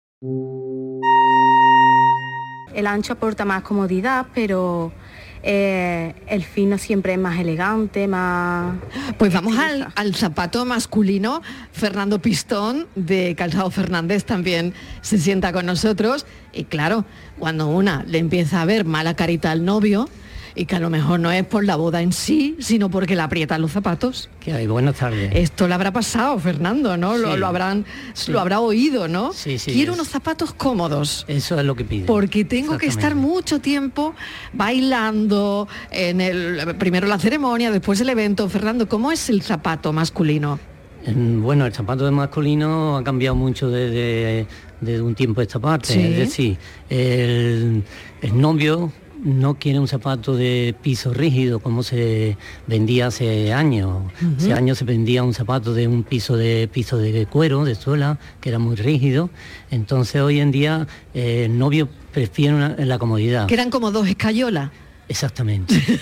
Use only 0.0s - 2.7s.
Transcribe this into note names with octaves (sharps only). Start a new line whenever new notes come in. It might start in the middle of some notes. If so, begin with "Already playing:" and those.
C3
A#5